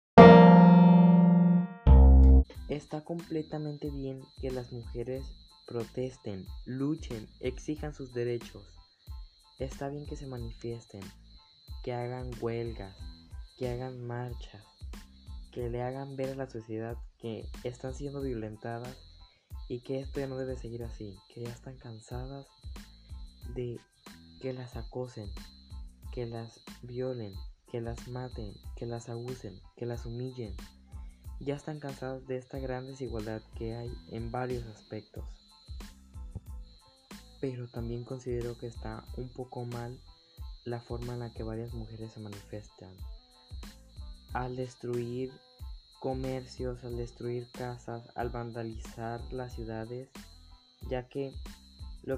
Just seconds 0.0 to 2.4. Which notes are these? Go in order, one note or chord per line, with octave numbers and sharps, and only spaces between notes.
F3 G3 A#3
C2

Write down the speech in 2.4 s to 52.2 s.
está completamente bien que las mujeres protesten, luchen, exijan sus derechos. Está bien que se manifiesten, que hagan huelgas, que hagan marchas, que le hagan ver a la sociedad que están siendo violentadas y que esto ya no debe seguir así, que ya están cansadas de que las acosen, que las violen, que las maten, que las abusen, que las humillen. Ya están cansados de esta gran desigualdad que hay en varios aspectos. Pero también considero que está un poco mal la forma en la que varias mujeres se manifiestan. Al destruir comercios, al destruir casas, al vandalizar las ciudades, ya que lo